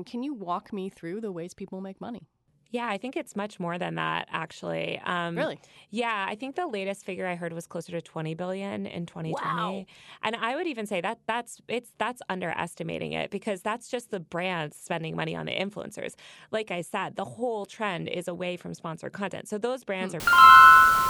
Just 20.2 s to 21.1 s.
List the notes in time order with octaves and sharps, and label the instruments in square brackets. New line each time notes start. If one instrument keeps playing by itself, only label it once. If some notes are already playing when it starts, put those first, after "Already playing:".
[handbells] F6
C6
E6
C6
F#6